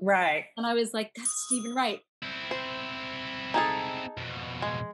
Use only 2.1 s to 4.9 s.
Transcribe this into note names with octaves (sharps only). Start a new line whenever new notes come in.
C4 E4
C5
D#4 G#4 A4
F2 B2
G#3